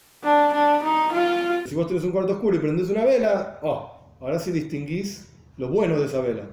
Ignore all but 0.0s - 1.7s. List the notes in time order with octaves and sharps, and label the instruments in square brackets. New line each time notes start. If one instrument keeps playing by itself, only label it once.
[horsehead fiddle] D4
D4
D#4
F4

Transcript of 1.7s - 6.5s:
si vos tenés un cuarto oscuro y prendés una vela, oh, ahora sí distinguís lo bueno de esa vela.